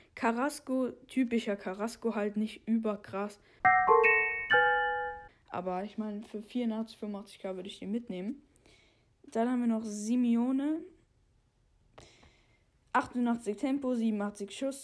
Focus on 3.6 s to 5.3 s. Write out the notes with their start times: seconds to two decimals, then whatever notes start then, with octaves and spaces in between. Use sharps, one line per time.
3.65 F#5 D6 E6 G6 A#6 C7
3.87 A4 A#4 A5 C6 C#6
4.04 A#6 C#7 D#7 E7
4.50 B4 G#5 F6 G6 A6 F#7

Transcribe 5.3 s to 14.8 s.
Aber ich meine, für 84, 85k würde ich den mitnehmen. Dann haben wir noch Simeone. 88 Tempo, 87 Schuss.